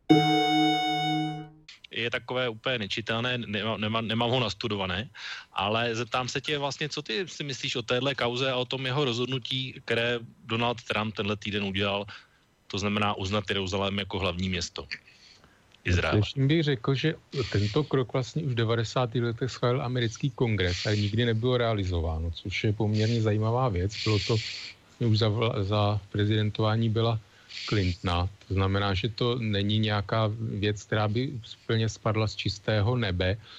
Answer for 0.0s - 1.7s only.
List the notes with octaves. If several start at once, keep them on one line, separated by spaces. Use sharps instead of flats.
D#3 A4 F#5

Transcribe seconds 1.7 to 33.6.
je takové úplně nečitelné, nemá, nemá, nemám ho nastudované, ale zeptám se tě vlastně, co ty si myslíš o téhle kauze a o tom jeho rozhodnutí, které Donald Trump tenhle týden udělal, to znamená uznat Jeruzalém jako hlavní město. Izrael. Ještě bych řekl, že tento krok vlastně už v 90. letech schválil americký kongres a nikdy nebylo realizováno, což je poměrně zajímavá věc. Bylo to už za, za prezidentování byla Clintona. To znamená, že to není nějaká věc, která by úplně spadla z čistého nebe,